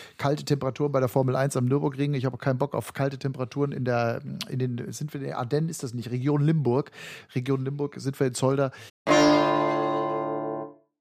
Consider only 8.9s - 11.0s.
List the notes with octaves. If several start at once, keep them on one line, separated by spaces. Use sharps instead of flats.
A2 D3 F4